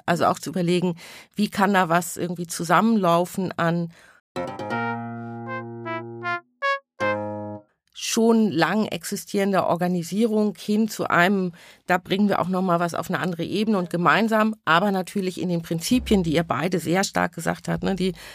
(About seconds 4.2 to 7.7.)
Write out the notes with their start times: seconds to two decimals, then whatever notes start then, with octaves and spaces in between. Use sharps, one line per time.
4.36 F2
4.47 G2
4.59 G#2
4.70 A#2 A#4
5.47 C5
5.86 E4
6.24 F4
6.62 C#5
7.00 G#2 C5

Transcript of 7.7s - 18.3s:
schon lang existierender Organisierung hin zu einem, da bringen wir auch nochmal was auf eine andere Ebene und gemeinsam, aber natürlich in den Prinzipien, die ihr beide sehr stark gesagt habt, ne, die